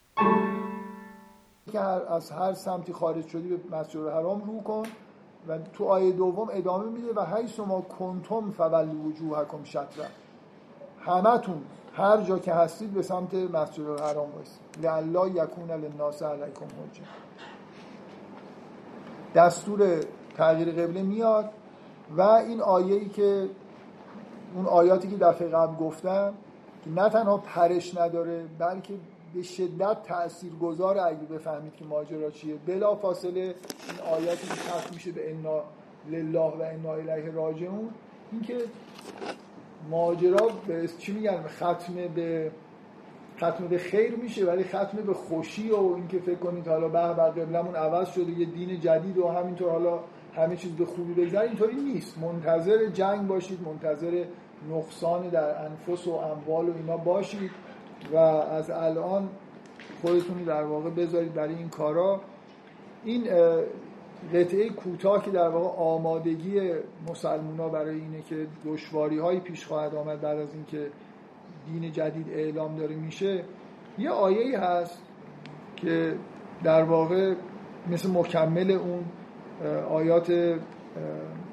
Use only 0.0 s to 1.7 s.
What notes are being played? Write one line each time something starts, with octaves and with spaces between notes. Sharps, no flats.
G3 A3 A5 C#6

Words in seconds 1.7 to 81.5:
که از هر سمتی خارج شدی به مسجد الحرام رو کن. و تو آیه دوم ادامه میده و حیث ما کنتم فول وجوهکم شطره همتون هر جا که هستید به سمت مسجد الحرام بایستید لالا یکون للناس علیکم حجه دستور تغییر قبله میاد و این آیه‌ای که اون آیاتی که دفعه قبل گفتم که نه تنها پرش نداره بلکه به شدت تأثیر گذار اگه بفهمید که ماجرا چیه. بلا فاصله این آیاتی که ختم میشه به انا لله و انا الیه راجعون این که ماجرا به چی میگن؟ ختم به ختم به خیر میشه ولی ختم به خوشی و اینکه فکر کنید حالا به بر قبلمون عوض شده یه دین جدید و همینطور حالا همه چیز به خوبی بگذره اینطوری نیست. منتظر جنگ باشید منتظر نقصان در انفس و اموال و اینا باشید. و از الان خودتون در واقع بذارید برای این کارا. این قطعه کوتاه که در واقع آمادگی مسلمونا برای اینه که دشواری های پیش خواهد آمد بعد از اینکه دین جدید اعلام داره میشه یه آیه هست که در واقع مثل مکمل اون آیات